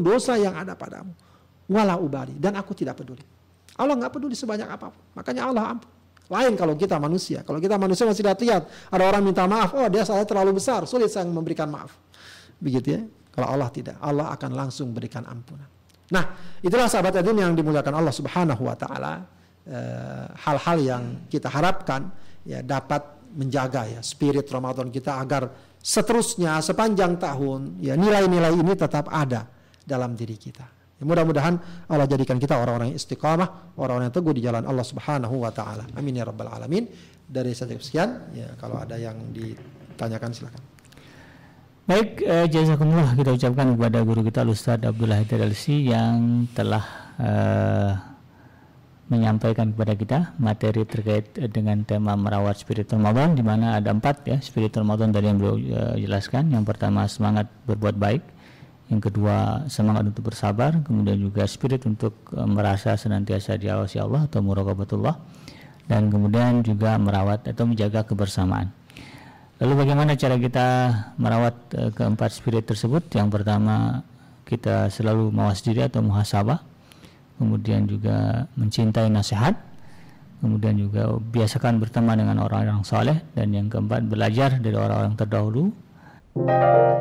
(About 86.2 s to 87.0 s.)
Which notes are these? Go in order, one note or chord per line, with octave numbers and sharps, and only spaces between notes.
C3 F3 C4
D#5 G5
D5 F5
A#4 D5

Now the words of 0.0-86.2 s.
dosa yang ada padamu wala ubali dan aku tidak peduli. Allah nggak peduli sebanyak apa pun makanya Allah ampun. Lain kalau kita manusia kalau kita manusia masih lihat ada orang minta maaf oh dia saya terlalu besar sulit saya memberikan maaf. Begitu ya? Kalau Allah tidak Allah akan langsung berikan ampunan. Nah itulah sahabat Edin yang dimuliakan Allah subhanahu wa ta'ala. Eh, hal-hal yang kita harapkan ya dapat menjaga ya spirit Ramadan kita agar seterusnya sepanjang tahun ya nilai-nilai ini tetap ada dalam diri kita. Ya, mudah-mudahan Allah jadikan kita orang-orang yang istiqamah, orang-orang yang teguh di jalan Allah Subhanahu wa taala. Amin ya rabbal alamin. Dari saya sekian, ya kalau ada yang ditanyakan silakan. Baik, eh, jazakumullah kita ucapkan kepada guru kita Ustaz Abdullah Hidayalsi yang telah eh, menyampaikan kepada kita materi terkait dengan tema merawat spirit Ramadan di mana ada empat ya spirit Ramadan dari yang beliau uh, jelaskan. Yang pertama semangat berbuat baik. Yang kedua semangat untuk bersabar. Kemudian juga spirit untuk uh, merasa senantiasa diawasi Allah atau muraqabatullah dan kemudian juga merawat atau menjaga kebersamaan. Lalu bagaimana cara kita merawat keempat spirit tersebut? Yang pertama kita selalu mawas diri atau muhasabah kemudian juga mencintai nasihat. Kemudian juga biasakan berteman dengan orang-orang soleh dan yang keempat belajar dari orang-orang terdahulu.